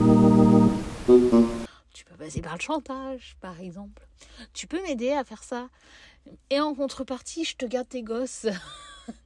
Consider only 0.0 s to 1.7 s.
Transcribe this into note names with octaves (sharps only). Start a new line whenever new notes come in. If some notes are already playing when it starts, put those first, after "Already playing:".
Already playing: A#2 G3 A#3 D#4
B2
A#2